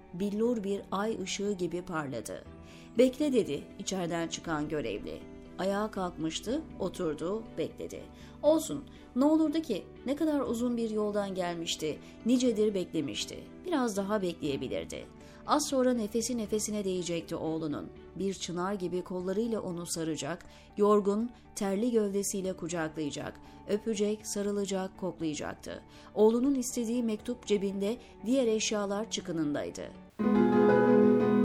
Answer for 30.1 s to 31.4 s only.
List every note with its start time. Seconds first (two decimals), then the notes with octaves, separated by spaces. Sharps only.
30.19 G#3 B3
30.35 B2 F4 G#4
30.52 G#3 B3 F4 G#4
30.69 B2 G#4 B4
30.86 G#3 B3
31.03 B2
31.20 G#3 B3